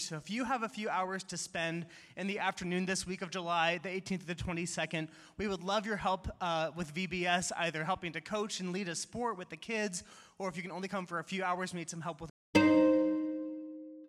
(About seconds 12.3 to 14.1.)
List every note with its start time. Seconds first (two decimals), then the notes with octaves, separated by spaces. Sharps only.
12.55 D#4 C5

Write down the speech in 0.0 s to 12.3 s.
So if you have a few hours to spend in the afternoon this week of July, the 18th to the 22nd, we would love your help uh, with VBS, either helping to coach and lead a sport with the kids, or if you can only come for a few hours, we need some help with